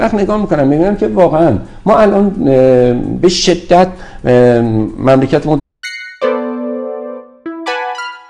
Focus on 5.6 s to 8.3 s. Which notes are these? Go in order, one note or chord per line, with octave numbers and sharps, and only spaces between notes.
F#6 A#6 C7 C#7
B3 A4 C5 D5
E4
B4 F#5 G#5 A5 B5 D6
B5 F6